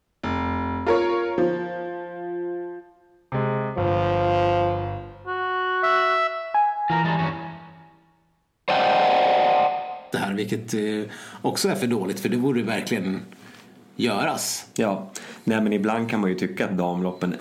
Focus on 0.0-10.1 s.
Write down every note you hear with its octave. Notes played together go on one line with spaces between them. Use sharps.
F1
F4 A#4 C#5
F3
C3 G#3
G1 F3
F#4
E5
G#5
E3 F4 A#4
G3 G#3 A4
E2 G2 C#4
C5 D5 D#5 F#5 G5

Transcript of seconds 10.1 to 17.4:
det här vilket eh, också är för dåligt för det borde verkligen göras. Ja, nej men ibland kan man ju tycka att damloppen